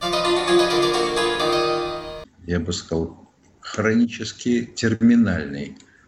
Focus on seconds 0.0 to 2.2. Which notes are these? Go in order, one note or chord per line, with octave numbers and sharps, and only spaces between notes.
F3 D5 F5
B4 D#5
D4 F4
F#4
F3 F4 G#4
B4 D#5
D3 A#4 D5
A#4 D5
A#3 F#4 A#4
F4 G#4 B4
D#3 D5
D#5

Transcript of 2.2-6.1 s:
я бы сказал, хронически терминальный.